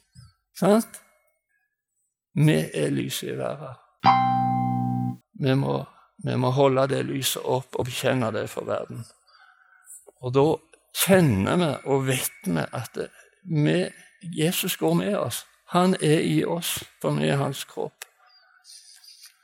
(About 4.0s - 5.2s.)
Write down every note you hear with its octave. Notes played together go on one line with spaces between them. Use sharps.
B1 G5 B5 C6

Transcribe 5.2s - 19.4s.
Vi må, vi må holde det lyset opp og bekjenne det for verden. Og da kjenner vi og vet vi at vi, Jesus går med oss. Han er i oss, for vi er hans kropp.